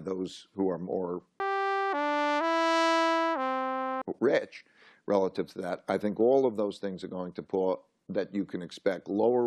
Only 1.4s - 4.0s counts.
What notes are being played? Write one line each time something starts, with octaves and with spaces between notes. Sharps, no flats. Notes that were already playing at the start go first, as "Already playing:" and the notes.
Already playing: G4
D4
E4
C4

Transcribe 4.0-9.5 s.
rich relative to that. I think all of those things are going to pull that you can expect lower